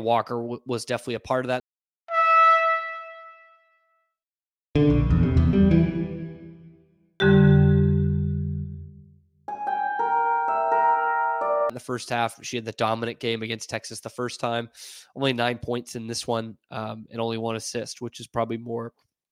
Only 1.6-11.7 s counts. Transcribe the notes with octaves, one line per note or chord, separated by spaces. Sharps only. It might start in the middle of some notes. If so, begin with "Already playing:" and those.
E5
D3
A#1
E2
C3
E2
G3
E3
F2 D3 G3 G4
G#5
G5
A#4
E5
A#4
D5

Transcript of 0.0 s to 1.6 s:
Walker w- was definitely a part of that